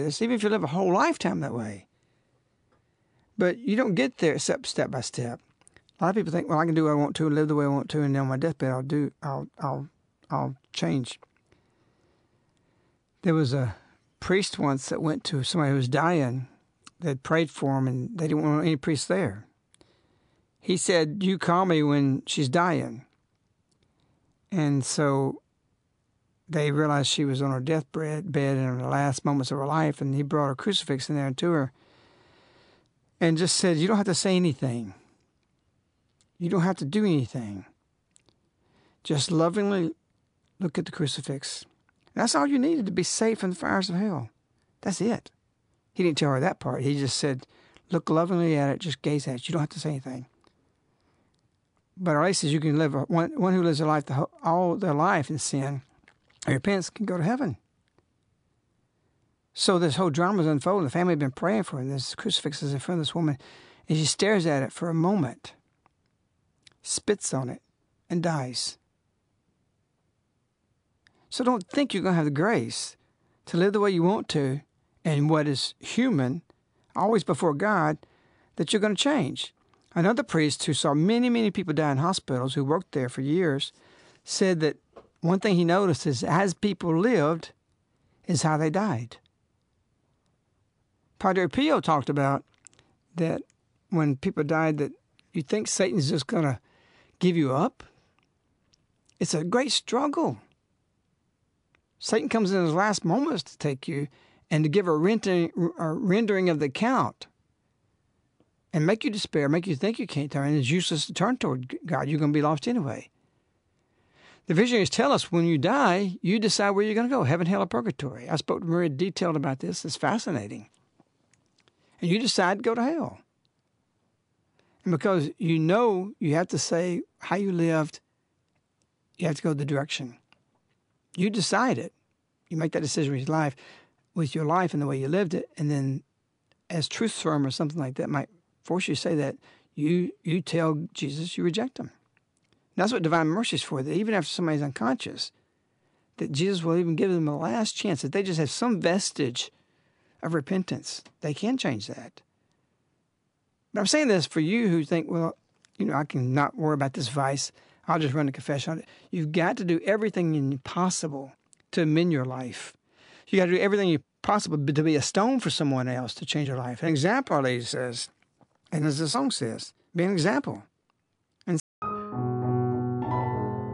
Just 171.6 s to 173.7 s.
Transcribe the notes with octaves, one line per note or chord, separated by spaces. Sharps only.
G#3 D#6
B2
B2
B2
B2 A5
B5
A5
G#3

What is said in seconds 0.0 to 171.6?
this, even if you live a whole lifetime that way. But you don't get there except step by step. A lot of people think, well, I can do what I want to and live the way I want to, and then on my deathbed, I'll do, I'll, I'll, I'll change. There was a priest once that went to somebody who was dying. They prayed for him, and they didn't want any priest there. He said, You call me when she's dying. And so they realized she was on her deathbed bed in the last moments of her life, and he brought a crucifix in there to her and just said, You don't have to say anything. You don't have to do anything. Just lovingly look at the crucifix. That's all you needed to be safe from the fires of hell. That's it. He didn't tell her that part. He just said, Look lovingly at it, just gaze at it. You don't have to say anything. But our says you can live one one who lives a life the, all their life in sin, repents can go to heaven. So this whole drama is unfolding. The family had been praying for him. This crucifix is in front of this woman, and she stares at it for a moment, spits on it, and dies. So don't think you're going to have the grace to live the way you want to and what is human, always before God, that you're going to change. Another priest who saw many, many people die in hospitals, who worked there for years, said that one thing he noticed is as people lived, is how they died. Padre Pio talked about that when people died, that you think Satan's just going to give you up. It's a great struggle. Satan comes in his last moments to take you and to give a rendering, a rendering of the account and make you despair, make you think you can't turn, and it's useless to turn toward God. You're going to be lost anyway. The visionaries tell us when you die, you decide where you're going to go heaven, hell, or purgatory. I spoke to Maria detailed about this. It's fascinating. And you decide to go to hell. And because you know you have to say how you lived, you have to go the direction. You decide it. You make that decision with your life, with your life and the way you lived it, and then as truth serum or something like that might force you to say that, you you tell Jesus you reject him. And that's what divine mercy is for. That even after somebody's unconscious, that Jesus will even give them a last chance. That they just have some vestige of repentance, they can change that. But I'm saying this for you who think, well, you know, I can not worry about this vice. I'll just run a confession on it. You've got to do everything possible to amend your life. You got to do everything possible to be a stone for someone else to change their life. An example, our lady says, and as the song says, be an example. And